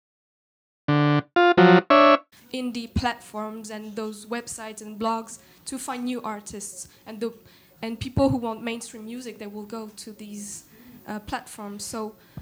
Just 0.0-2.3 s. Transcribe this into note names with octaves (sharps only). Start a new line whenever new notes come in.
D3
F4
F3 F#3
D4 C#5 E5